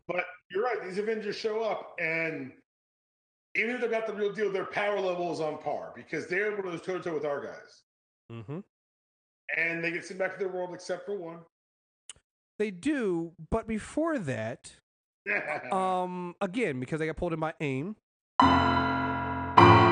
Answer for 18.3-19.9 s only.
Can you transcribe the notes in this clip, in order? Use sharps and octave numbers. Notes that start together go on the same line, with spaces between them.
F1 F2 B5
F#1 A2 F3 A#5 B5 D7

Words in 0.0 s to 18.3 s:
But you're right. These Avengers show up, and even if they're not the real deal, their power level is on par because they're able to toe to toe with our guys. Mm-hmm. And they get sent back to their world except for one. They do, but before that, um, again, because they got pulled in by AIM.